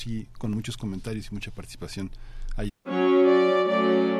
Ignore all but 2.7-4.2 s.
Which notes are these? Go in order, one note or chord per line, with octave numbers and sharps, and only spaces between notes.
F#3 C#4 C#5
D5
F#3 A3 C#4 D5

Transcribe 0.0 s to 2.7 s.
sí con muchos comentarios y mucha participación. Ahí